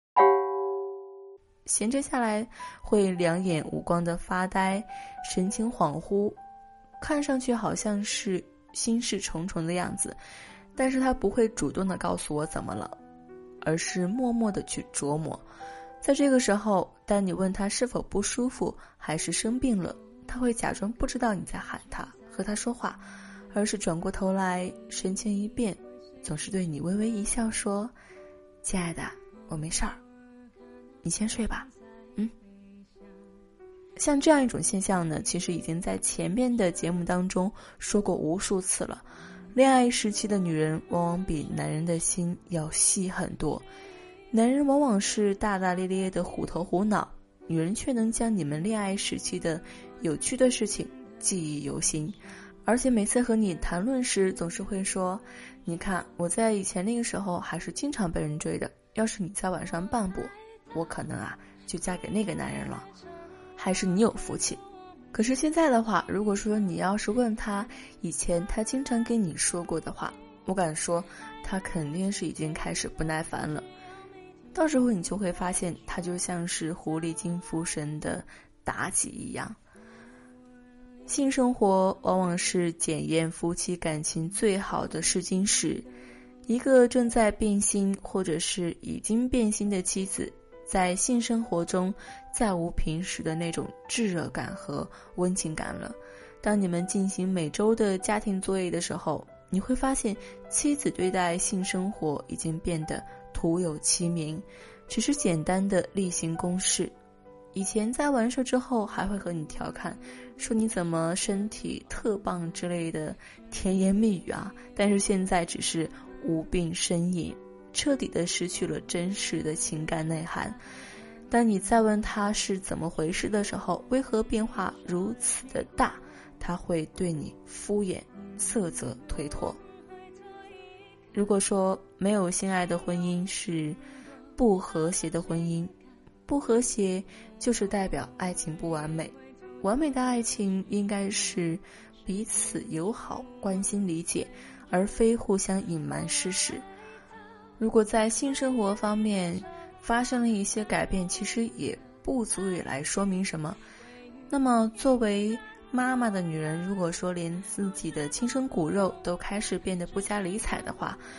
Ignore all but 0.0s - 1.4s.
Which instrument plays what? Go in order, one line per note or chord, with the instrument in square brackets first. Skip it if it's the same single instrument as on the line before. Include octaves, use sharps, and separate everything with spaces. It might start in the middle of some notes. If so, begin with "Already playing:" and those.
[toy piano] G4 C#5 F5 F#5 G#5 B5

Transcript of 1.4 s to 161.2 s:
闲着下来会两眼无光的发呆，神情恍惚，看上去好像是心事重重的样子，但是他不会主动的告诉我怎么了，而是默默的去琢磨。在这个时候，当你问他是否不舒服，还是生病了，他会假装不知道你在喊他，和他说话，而是转过头来，神情一变，总是对你微微一笑，说：“亲爱的，我没事儿。”你先睡吧，嗯。像这样一种现象呢，其实已经在前面的节目当中说过无数次了。恋爱时期的女人往往比男人的心要细很多，男人往往是大大咧咧的虎头虎脑，女人却能将你们恋爱时期的有趣的事情记忆犹新，而且每次和你谈论时，总是会说：“你看，我在以前那个时候还是经常被人追的，要是你在晚上半步。”我可能啊，就嫁给那个男人了，还是你有福气。可是现在的话，如果说你要是问他以前他经常跟你说过的话，我敢说他肯定是已经开始不耐烦了。到时候你就会发现，他就像是狐狸精附身的妲己一样。性生活往往是检验夫妻感情最好的试金石。一个正在变心或者是已经变心的妻子。在性生活中，再无平时的那种炙热感和温情感了。当你们进行每周的家庭作业的时候，你会发现，妻子对待性生活已经变得徒有其名，只是简单的例行公事。以前在完事之后，还会和你调侃，说你怎么身体特棒之类的甜言蜜语啊。但是现在只是无病呻吟。彻底的失去了真实的情感内涵。当你再问他是怎么回事的时候，为何变化如此的大？他会对你敷衍、色泽、推脱。如果说没有性爱的婚姻是不和谐的婚姻，不和谐就是代表爱情不完美。完美的爱情应该是彼此友好、关心、理解，而非互相隐瞒事实。如果在性生活方面发生了一些改变，其实也不足以来说明什么。那么，作为妈妈的女人，如果说连自己的亲生骨肉都开始变得不加理睬的话，